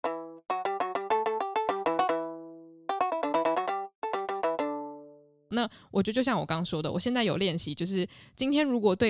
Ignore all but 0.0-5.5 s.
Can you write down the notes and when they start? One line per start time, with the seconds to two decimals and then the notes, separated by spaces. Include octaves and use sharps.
0.04 E3 E4
0.50 F#3 F#4
0.65 G3 G4
0.80 F#3 F#4
0.95 G3 G4
1.10 A3 A4
1.26 A3 A4
1.40 G4
1.56 A4
1.69 G3 G4
1.86 E3 E4
1.99 F#4
2.09 E3 E4
2.89 G4
3.01 F#4
3.12 E4
3.23 D3 D4
3.34 E3 E4
3.45 E3 E4
3.56 F#3 F#4
3.68 G3 G4
4.03 A4
4.13 G3 G4
4.29 G3 G4
4.43 E3 E4
4.59 D3 D4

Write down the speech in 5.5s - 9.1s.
那我觉得就像我刚刚说的，我现在有练习，就是今天如果对。